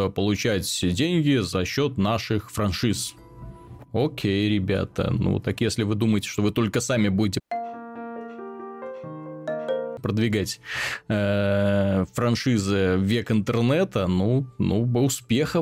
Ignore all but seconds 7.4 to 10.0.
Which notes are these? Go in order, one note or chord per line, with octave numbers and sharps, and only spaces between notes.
A#3 F5
A#3
A#3
A#4
G4
G4
C5
D#3
C5
A#3 D#5
A#4 C5